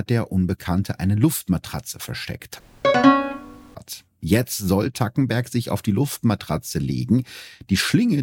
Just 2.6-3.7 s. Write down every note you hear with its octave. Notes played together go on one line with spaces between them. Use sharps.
C#5
B3
C#4